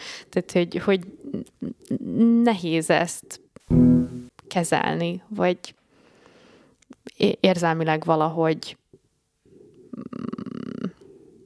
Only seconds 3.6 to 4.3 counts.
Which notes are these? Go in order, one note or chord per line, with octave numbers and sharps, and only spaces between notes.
E2 B2